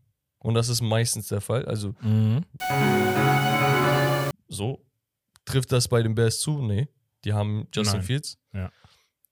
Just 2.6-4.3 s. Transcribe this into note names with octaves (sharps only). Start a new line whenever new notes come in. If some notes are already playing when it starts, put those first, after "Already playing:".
Already playing: F#5
C#3
G#2 B2
A2 C#3 F#5
D3
C#3
B2 D3
C#3 F3 D5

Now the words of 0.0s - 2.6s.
und das ist meistens der Fall, also Mhm.